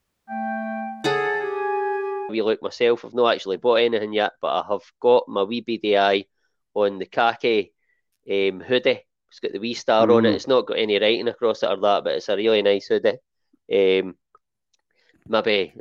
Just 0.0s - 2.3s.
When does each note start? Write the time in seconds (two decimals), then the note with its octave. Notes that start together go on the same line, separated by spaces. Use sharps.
0.29 A3 E5 G5
1.04 G#4 A4 C#5 F#5 A5
1.41 G4 G#5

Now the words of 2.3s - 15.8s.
wee look myself. I've not actually bought anything yet, but I have got my wee BDI on the khaki um, hoodie. It's got the wee star on it. Mm. It's not got any writing across it or that, but it's a really nice hoodie. Um, maybe